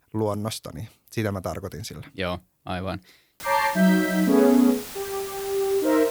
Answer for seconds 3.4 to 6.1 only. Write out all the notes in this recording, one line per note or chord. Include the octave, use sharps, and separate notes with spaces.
C#5 A5 A#5 D6 G6 C7
F#3 D#4 E5 G6 B6
A3 B3 C#4 G#4
G4
D#4 A#4 C5 E5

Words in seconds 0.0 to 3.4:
luonnosta, niin sitä mä tarkoitin sillä. Joo, aivan.